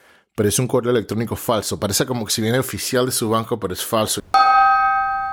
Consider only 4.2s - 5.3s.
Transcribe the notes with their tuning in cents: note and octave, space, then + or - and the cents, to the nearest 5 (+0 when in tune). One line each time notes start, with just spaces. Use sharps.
G5 +0 D#6 +30